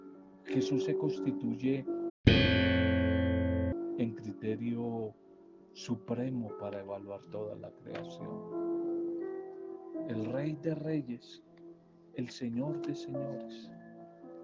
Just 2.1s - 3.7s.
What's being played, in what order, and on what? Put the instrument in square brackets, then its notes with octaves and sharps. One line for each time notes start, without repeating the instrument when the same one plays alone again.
[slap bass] F2 A2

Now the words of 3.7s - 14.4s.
en criterio supremo para evaluar toda la creación. El Rey de Reyes, el Señor de Señores.